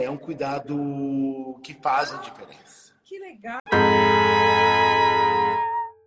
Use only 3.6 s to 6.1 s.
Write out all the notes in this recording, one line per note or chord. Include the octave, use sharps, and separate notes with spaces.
F2 G#2 A4 G#5 A#5 B5 G6